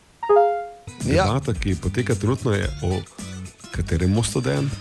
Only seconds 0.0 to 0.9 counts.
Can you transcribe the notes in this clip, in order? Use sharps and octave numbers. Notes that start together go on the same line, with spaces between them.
A#5
G#4
F5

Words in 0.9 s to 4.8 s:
Ja. Debata, ki poteka trenutno, je o katerem mostu dejan.